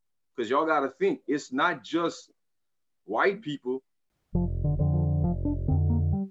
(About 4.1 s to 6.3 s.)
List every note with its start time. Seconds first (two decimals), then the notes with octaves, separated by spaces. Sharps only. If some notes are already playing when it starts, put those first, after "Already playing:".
4.35 F1 F3
4.64 D3
4.79 F2 D3
4.93 F3
5.23 F1 F3
5.45 D4
5.68 D3 C4
5.71 F2
5.90 A#3
6.13 G3